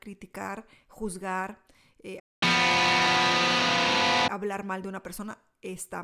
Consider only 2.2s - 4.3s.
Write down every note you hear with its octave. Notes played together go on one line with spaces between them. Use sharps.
F3 B3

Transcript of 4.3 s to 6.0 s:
hablar mal de una persona, está